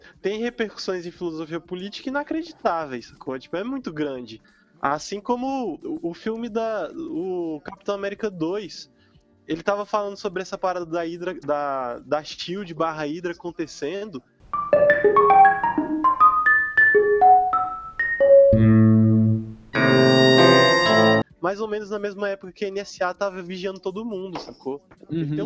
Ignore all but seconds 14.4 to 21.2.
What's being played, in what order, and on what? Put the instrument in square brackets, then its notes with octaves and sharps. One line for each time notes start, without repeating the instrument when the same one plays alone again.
[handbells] D6
D5
A6
G#4
C#6
G5
G#6
A#5
D#4
[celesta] C6
D#6
A6
A6
G#4
F#5
E6
A#6
C#5
[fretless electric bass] A2
[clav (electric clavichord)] D#2 A2 [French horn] C3 [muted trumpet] A#5
[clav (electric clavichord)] C#3 E3 C5 [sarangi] F3
[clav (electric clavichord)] A1 E4 [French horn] A2